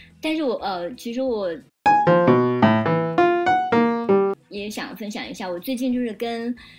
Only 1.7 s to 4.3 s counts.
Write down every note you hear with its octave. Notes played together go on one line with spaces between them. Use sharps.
G#5
F3
B2
A2
E3
F4
F#5
A#3
G3